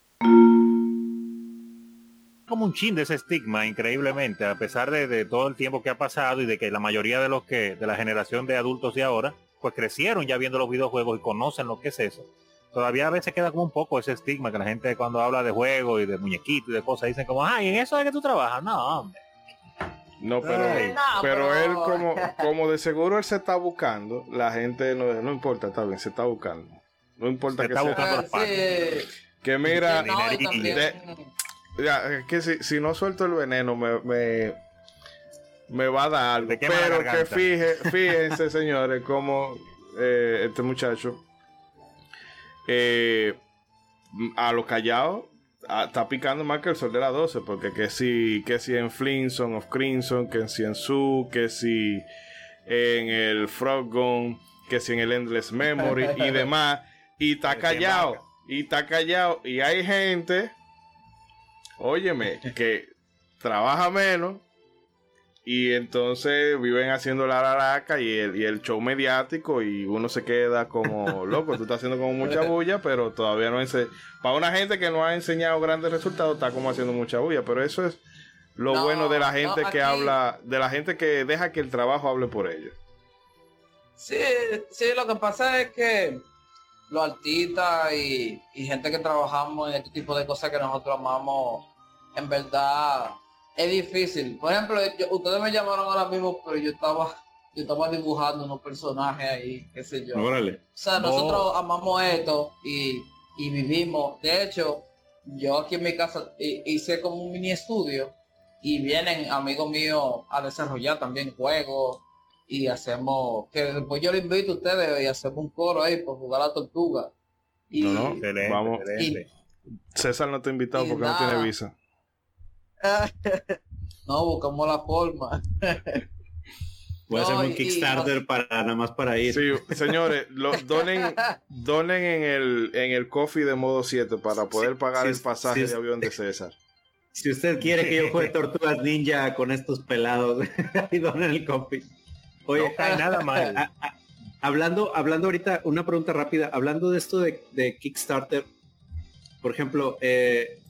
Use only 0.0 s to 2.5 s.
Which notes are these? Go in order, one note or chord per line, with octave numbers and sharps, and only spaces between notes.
A#3 F4